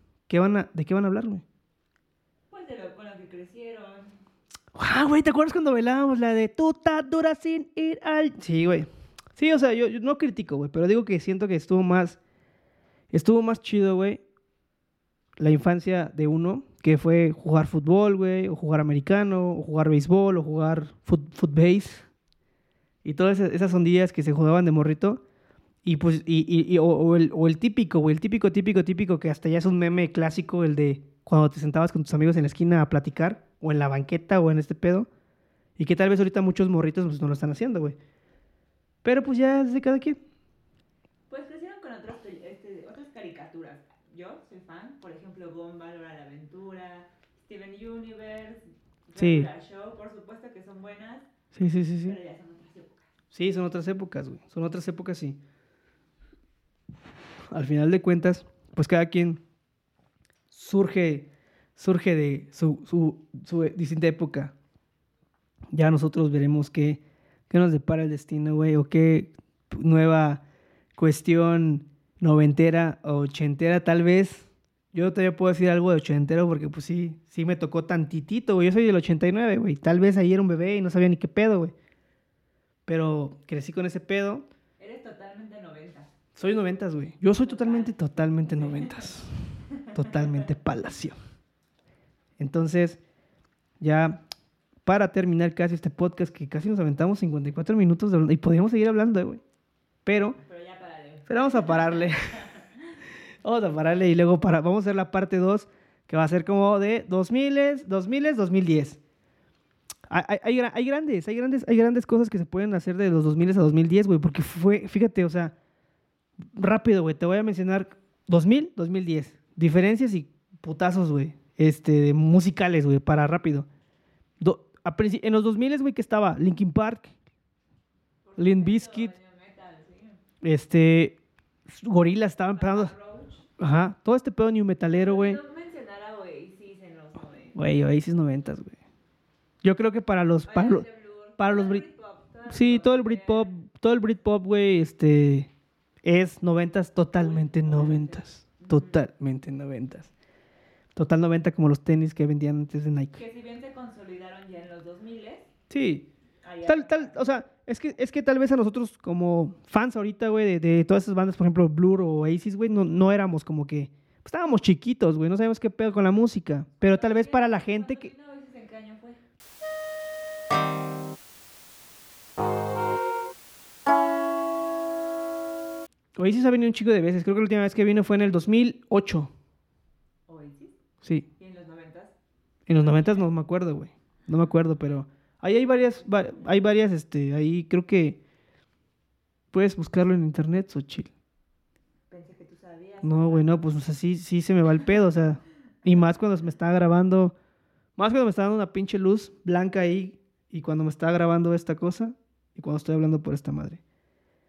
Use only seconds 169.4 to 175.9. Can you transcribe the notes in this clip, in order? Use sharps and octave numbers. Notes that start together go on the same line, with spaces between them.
D#5
D#3 G3 C4 F5 F#5 D6
G#2 D#3 F#4 C5
A#4
C#4 E4